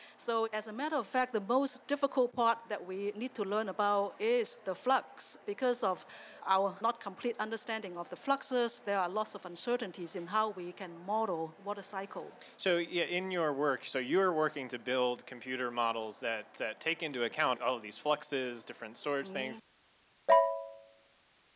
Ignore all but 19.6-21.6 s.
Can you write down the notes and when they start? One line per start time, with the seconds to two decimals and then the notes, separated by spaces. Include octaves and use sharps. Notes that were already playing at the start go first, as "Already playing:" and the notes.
20.29 C#5 E5 B5